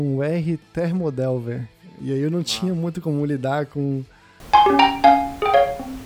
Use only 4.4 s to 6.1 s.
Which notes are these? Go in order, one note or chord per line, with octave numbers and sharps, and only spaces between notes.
G#5 C6
C#4 G4
G5 A#5
C#4 F5 G#5
G#4 G5
C#5 F5
C4